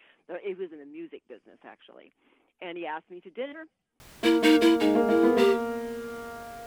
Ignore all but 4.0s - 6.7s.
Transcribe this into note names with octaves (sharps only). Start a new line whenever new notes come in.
A#3 E4
A#3 D#4
A#3 E4
G#3 D#4
A#3
A#3 E4
B3
A#3 G4